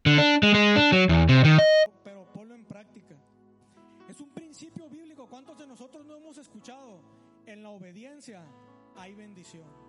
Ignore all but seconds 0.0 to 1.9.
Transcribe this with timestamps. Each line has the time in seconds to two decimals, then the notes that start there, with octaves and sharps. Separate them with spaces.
0.06 D3
0.18 D4
0.43 G#3
0.54 G#3
0.76 D4
0.92 F#3
1.09 E2
1.29 C3
1.44 D#3
1.59 D#5